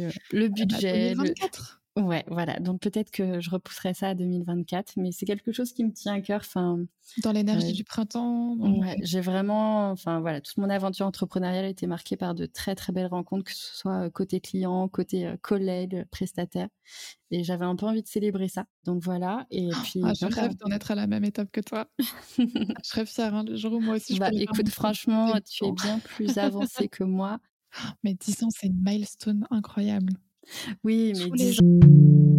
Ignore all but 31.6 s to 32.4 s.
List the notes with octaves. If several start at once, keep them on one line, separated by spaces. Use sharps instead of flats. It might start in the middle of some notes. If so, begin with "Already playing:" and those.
Already playing: F3
D3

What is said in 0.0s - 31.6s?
euh, le Ah bah, budget. le- 2024. Ouais, voilà. Donc peut-être que je repousserai ça à 2024, mais c'est quelque chose qui me tient à cœur. Enfin, Dans l'énergie Ouais. du printemps. dans- ouais, j'ai vraiment, enfin voilà, toute mon aventure entrepreneuriale a été marquée par de très très belles rencontres, que ce soit euh, côté client, côté euh, collègue, euh, prestataire, et j'avais un peu envie de célébrer ça. Donc voilà. Et puis, Ah, je rêve d'en être à la même étape que toi. je serais fière hein, le jour où moi aussi je bah, écoute, franchement, tu es bien plus avancé que moi. Mais 10 ans, c'est une milestone incroyable. Oui, mais Tous les 10